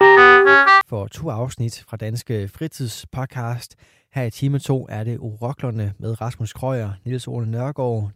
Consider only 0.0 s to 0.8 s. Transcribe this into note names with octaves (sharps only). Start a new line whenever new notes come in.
G4 A#5
B3
C#4
G4